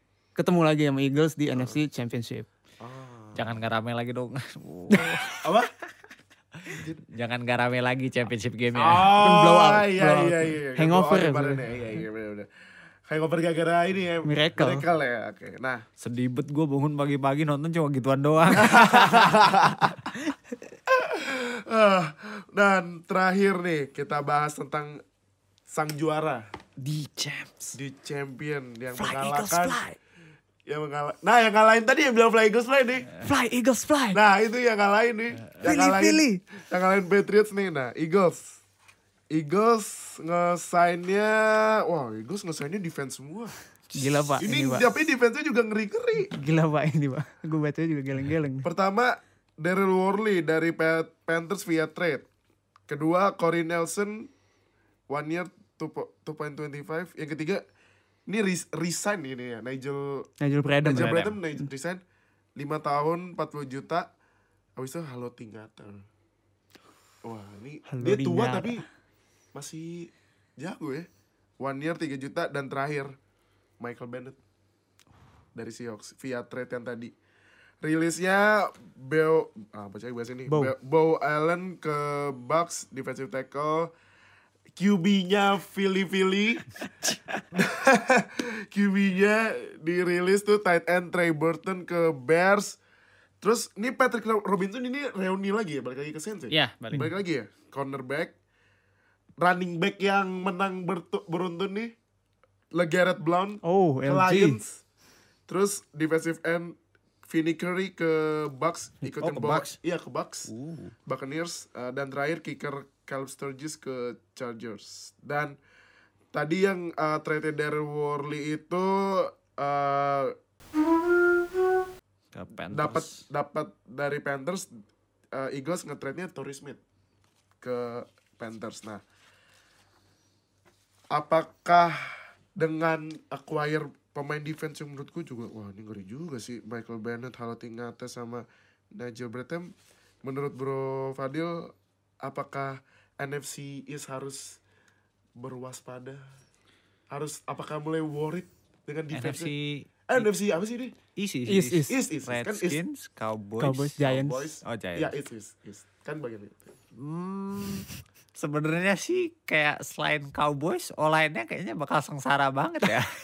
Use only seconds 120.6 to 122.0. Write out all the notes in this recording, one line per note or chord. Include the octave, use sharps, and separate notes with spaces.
D#4
E4
F4
F#4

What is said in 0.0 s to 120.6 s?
ketemu lagi sama Eagles di NFC Championship. Ah. Jangan gak rame lagi dong. Apa? Jangan gak rame lagi championship game ya. Oh, blow out, iya, blow out. iya, iya. Hangover ya, ya. Iya, iya, bener, bener. Hangover gara-gara ini ya. Miracle. Miracle ya, oke. Nah, Sedih bet gue bangun pagi-pagi nonton cuma gituan doang. ah, dan terakhir nih kita bahas tentang sang juara Di Champs. di champion yang Fly Eagles mengalahkan fly. yang mengalah nah yang ngalahin tadi yang bilang fly Eagles fly nih Fly Eagles fly. nah itu yang ngalahin nih yang Philly, ngalahin Philly. yang ngalahin Patriots nih nah Eagles Eagles nge-sign-nya wah Eagles nge-sign-nya defense semua Gila pak ini, ini, pak. tapi defense-nya juga ngeri-ngeri Gila pak ini pak. Gue baca juga geleng-geleng. Pertama, Daryl Worley dari Pa- Panthers via trade. Kedua, Corey Nelson one year 2.25. Yang ketiga, ini res- resign ini ya, Nigel Nigel Bradham. Nigel Bradham. Bradham Nigel resign 5 tahun 40 juta. Habis itu halo tingkatan. Wah, ini Halo dia tua tapi masih jago ya. One year 3 juta dan terakhir Michael Bennett dari Seahawks via trade yang tadi. Rilisnya Bo ah, baca bahasa ini. Bo. Bo. Allen ke Bucks defensive tackle. QB-nya Philly Philly. QB-nya dirilis tuh tight end Trey Burton ke Bears. Terus ini Patrick Robinson ini reuni lagi ya balik lagi ke Saints ya? Iya, balik. Balik lagi ya cornerback. Running back yang menang beruntun nih LeGarrette Blount Oh, LG. Lions. Terus defensive end Curry ke Bucks ikutin Oh, ke bawa- Bucks. Iya ke Bucks. Buccaneers uh, dan terakhir kicker Caleb Sturgis ke Chargers. Dan tadi yang uh, trade dari Worley itu uh,